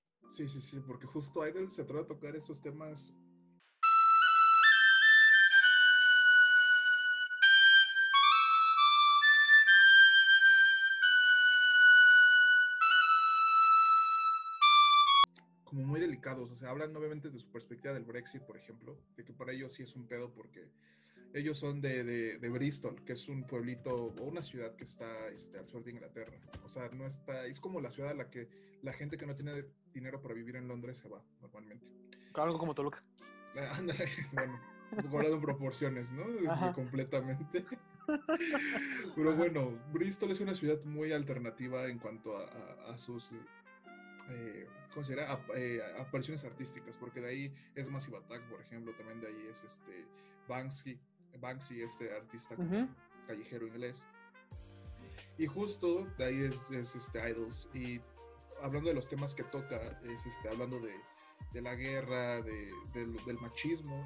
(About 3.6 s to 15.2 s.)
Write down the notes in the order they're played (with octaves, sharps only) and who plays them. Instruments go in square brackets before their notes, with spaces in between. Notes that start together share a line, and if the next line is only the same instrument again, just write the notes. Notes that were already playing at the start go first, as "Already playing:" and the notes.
[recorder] E6
F#6
E6
A6
G6
A6
G6
G6
F#6
G6
C#6
D6
E6
D6
A6
G6
F#6
E6
F#6
E6
D6
C#6